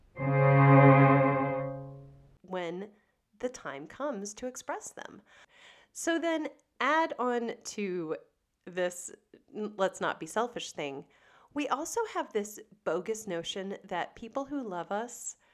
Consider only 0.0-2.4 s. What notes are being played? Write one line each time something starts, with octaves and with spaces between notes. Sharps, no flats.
C#3 C5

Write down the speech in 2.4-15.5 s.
when the time comes to express them. So then add on to this let's not be selfish thing. We also have this bogus notion that people who love us